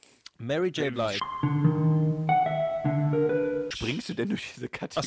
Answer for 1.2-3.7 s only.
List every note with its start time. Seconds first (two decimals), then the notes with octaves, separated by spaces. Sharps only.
1.21 C6
1.43 D3
1.64 D#3
2.29 F#5
2.46 E5
2.85 D3
3.13 A#4
3.29 B4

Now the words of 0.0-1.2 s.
Mary J. Wie Blige.